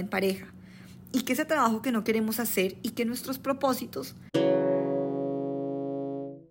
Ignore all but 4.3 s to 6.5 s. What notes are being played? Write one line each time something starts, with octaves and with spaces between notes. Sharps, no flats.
C#3 E3 F#3